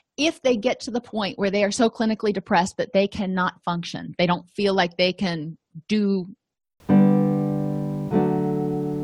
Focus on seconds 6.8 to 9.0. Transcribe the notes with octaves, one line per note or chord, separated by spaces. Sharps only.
D3 G3 B3 D4
D3 F#3 A3 D4